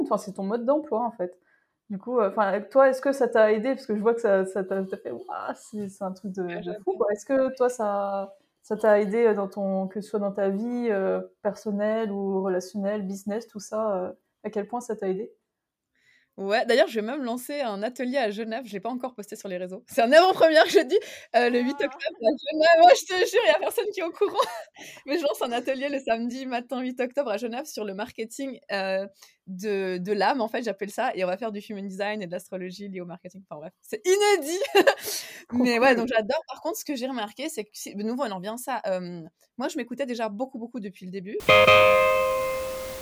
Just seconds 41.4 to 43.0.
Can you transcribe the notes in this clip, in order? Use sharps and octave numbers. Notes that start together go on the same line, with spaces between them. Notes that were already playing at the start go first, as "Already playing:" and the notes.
C5 D#5
C5 D#5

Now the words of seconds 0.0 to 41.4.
Enfin, c'est ton mode d'emploi, en fait. Du coup, euh, toi, est-ce que ça t'a aidé? Parce que je vois que ça, ça t'a, fait, waouh, c'est, c'est un truc de, de fou. Quoi. Est-ce que toi, ça, ça t'a aidé dans ton, que ce soit dans ta vie euh, personnelle ou relationnelle, business, tout ça euh, À quel point ça t'a aidé? Ouais, d'ailleurs, je vais même lancer un atelier à Genève. Je l'ai pas encore posté sur les réseaux. C'est un avant-première jeudi, euh, le 8 ah. octobre à Genève. Moi, je te jure, il y a personne qui est au courant. Mais je lance un atelier le samedi matin 8 octobre à Genève sur le marketing euh, de, de l'âme, en fait, j'appelle ça. Et on va faire du human design et de l'astrologie liée au marketing. Enfin bref, c'est inédit. Mais ouais, donc j'adore. Par contre, ce que j'ai remarqué, c'est que, de nouveau, on en revient à ça. Euh, moi, je m'écoutais déjà beaucoup, beaucoup depuis le début.